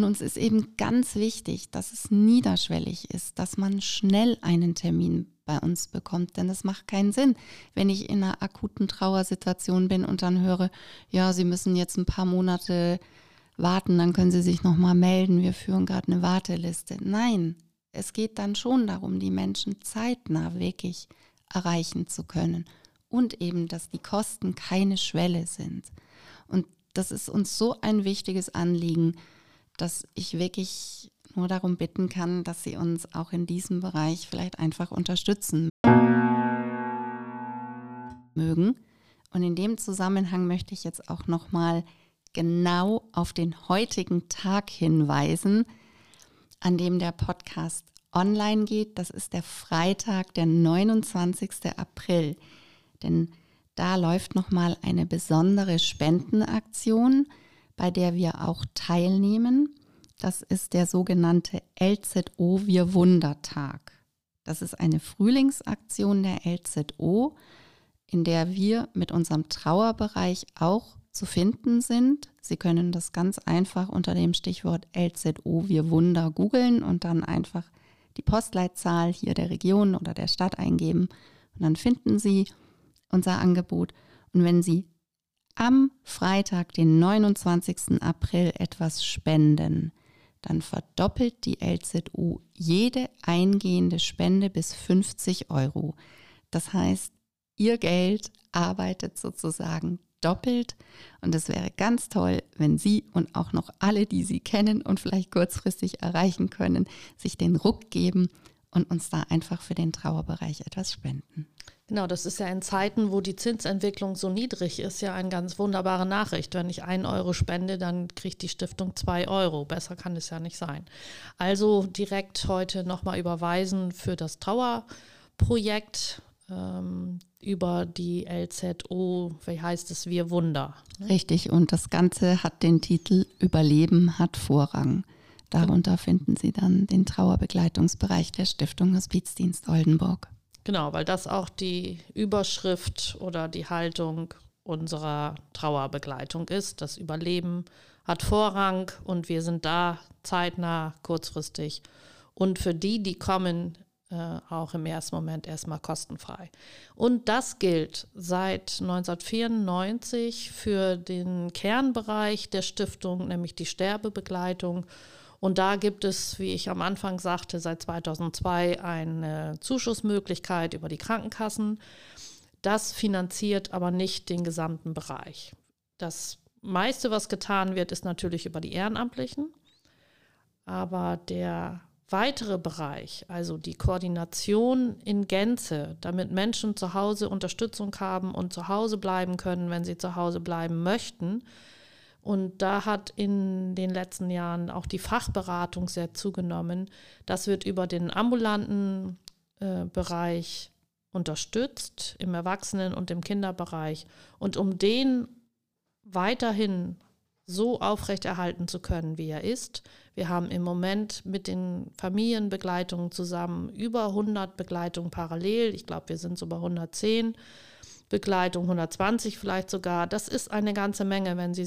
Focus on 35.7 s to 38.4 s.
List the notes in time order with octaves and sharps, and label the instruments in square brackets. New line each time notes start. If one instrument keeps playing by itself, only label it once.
[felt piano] B2 A#3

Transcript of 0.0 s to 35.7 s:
uns ist eben ganz wichtig, dass es niederschwellig ist, dass man schnell einen Termin bei uns bekommt. Denn es macht keinen Sinn, wenn ich in einer akuten Trauersituation bin und dann höre, ja, Sie müssen jetzt ein paar Monate warten, dann können Sie sich nochmal melden, wir führen gerade eine Warteliste. Nein, es geht dann schon darum, die Menschen zeitnah wirklich erreichen zu können und eben, dass die Kosten keine Schwelle sind. Und das ist uns so ein wichtiges Anliegen, dass ich wirklich nur darum bitten kann, dass Sie uns auch in diesem Bereich vielleicht einfach unterstützen